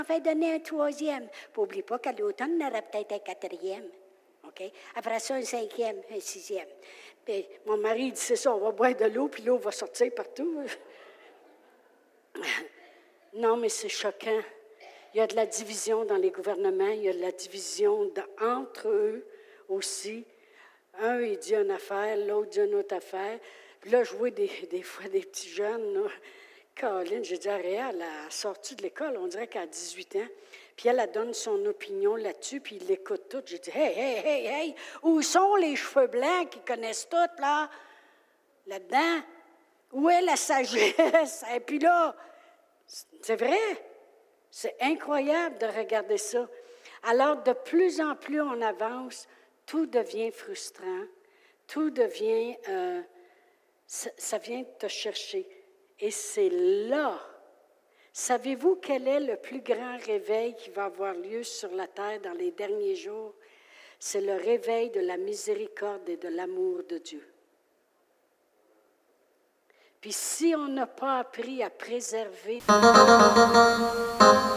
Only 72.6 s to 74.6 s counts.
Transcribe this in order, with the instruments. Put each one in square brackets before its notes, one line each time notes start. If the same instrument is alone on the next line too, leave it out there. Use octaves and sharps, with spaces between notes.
[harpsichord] G#3
A#3
G#3 C4
A#3
G#3
A#3
A#3
G#3 C4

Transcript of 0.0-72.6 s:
faire donner un troisième. N'oublie pas qu'à l'automne, on aura peut-être un quatrième. Après ça, un cinquième, un sixième. Mon mari dit, c'est ça, on va boire de l'eau, puis l'eau va sortir partout. non, mais c'est choquant. Il y a de la division dans les gouvernements, il y a de la division entre eux aussi. Un, il dit une affaire, l'autre dit une autre affaire. Puis là, je vois des, fois des petits jeunes. Caroline, j'ai dit à Réal, elle a sorti de l'école, on dirait a 18 ans. Puis elle, elle donne son opinion là-dessus, puis il l'écoute tout. J'ai dit, hey, hey, hey, hey, où sont les cheveux blancs qui connaissent tout, là? Là-dedans? Où est la sagesse? Et puis là, c'est vrai, c'est incroyable de regarder ça. Alors, de plus en plus on avance, tout devient frustrant, tout devient, euh, ça, vient te chercher. Et c'est là. Savez-vous quel est le plus grand réveil qui va avoir lieu sur la terre dans les derniers jours? C'est le réveil de la miséricorde et de l'amour de Dieu. Puis si on n'a pas appris à préserver